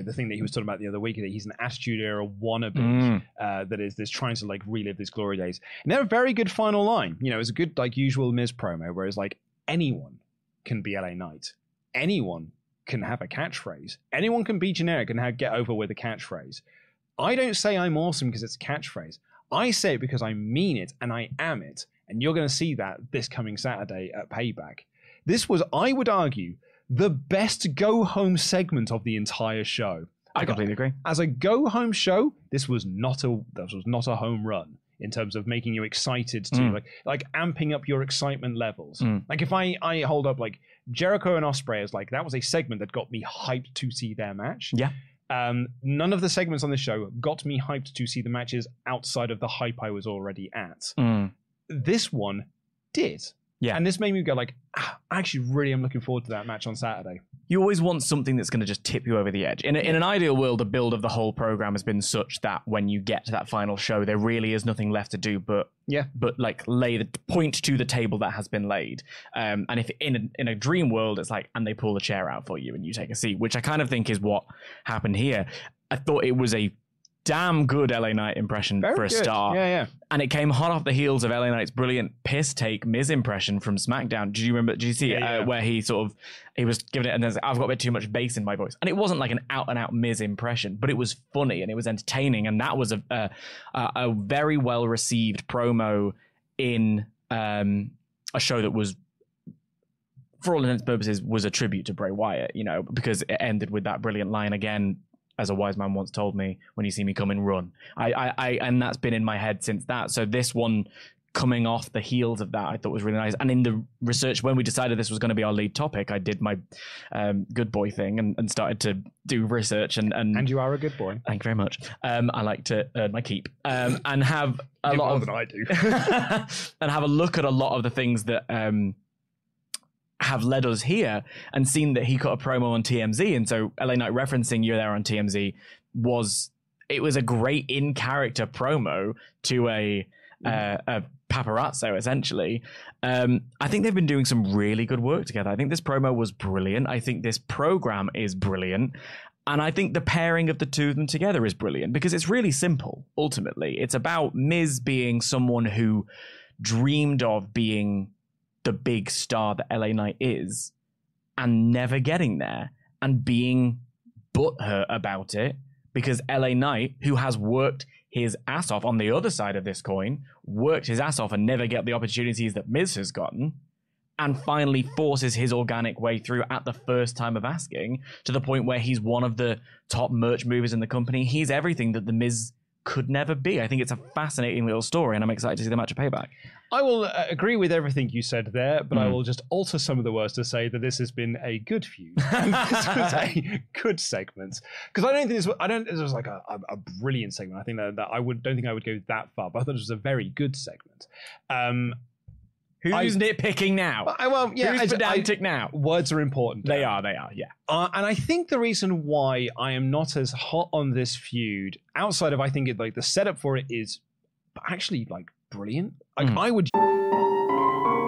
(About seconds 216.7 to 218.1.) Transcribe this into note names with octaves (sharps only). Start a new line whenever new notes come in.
G3 A5
G3 A#5
C#3 B5
C6
B5
A#3 C#6